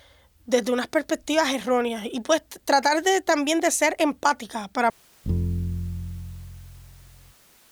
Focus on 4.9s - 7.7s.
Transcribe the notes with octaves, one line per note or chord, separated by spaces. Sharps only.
F1 F2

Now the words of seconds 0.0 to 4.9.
desde unas perspectivas erróneas y pues tratar de también de ser empática para